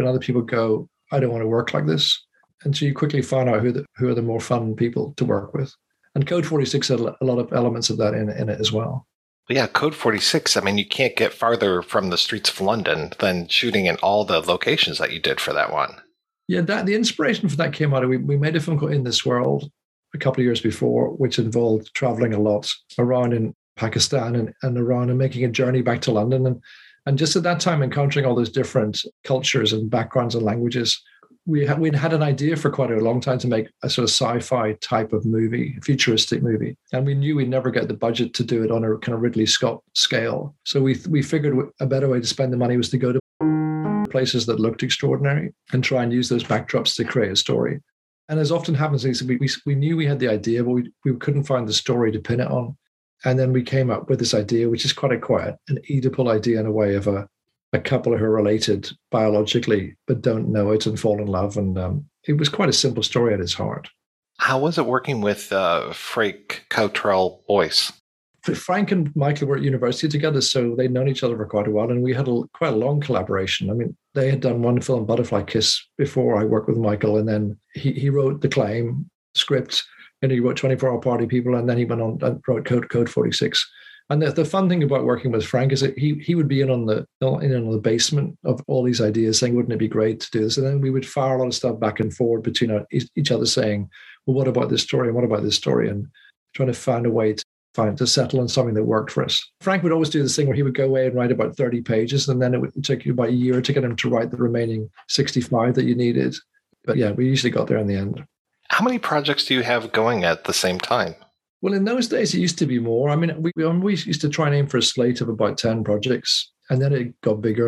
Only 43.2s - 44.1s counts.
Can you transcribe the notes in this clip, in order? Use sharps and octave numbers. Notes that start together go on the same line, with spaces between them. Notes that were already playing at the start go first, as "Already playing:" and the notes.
D#3
G#3